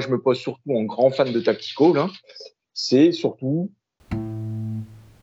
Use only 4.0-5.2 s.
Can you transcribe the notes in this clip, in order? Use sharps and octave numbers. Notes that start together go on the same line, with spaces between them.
A2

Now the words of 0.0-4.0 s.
je me pose surtout en grand fan de Tactical, hein, c'est surtout